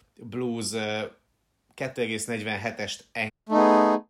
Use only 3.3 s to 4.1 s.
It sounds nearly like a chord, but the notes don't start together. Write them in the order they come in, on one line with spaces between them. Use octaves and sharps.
A3 D#4 B3 G#4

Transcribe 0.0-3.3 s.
Blues 2,47-est